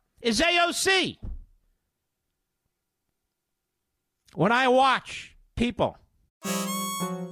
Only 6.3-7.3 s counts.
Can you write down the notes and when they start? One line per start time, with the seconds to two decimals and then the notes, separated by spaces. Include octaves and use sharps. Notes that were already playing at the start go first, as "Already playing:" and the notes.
6.45 F3 G3 E4 C#5 D#5
6.67 C#6
7.00 F3 F#3 F#4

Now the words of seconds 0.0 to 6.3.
is AOC. When I watch people